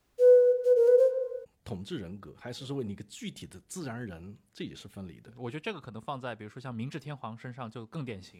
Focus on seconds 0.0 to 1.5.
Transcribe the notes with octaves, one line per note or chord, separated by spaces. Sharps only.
B4
B4
A#4
B4
C5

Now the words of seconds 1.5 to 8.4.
统治人格，还是说为你一个具体的自然人，这也是分离的。我觉得这个可能放在比如说像明治天皇身上就更典型。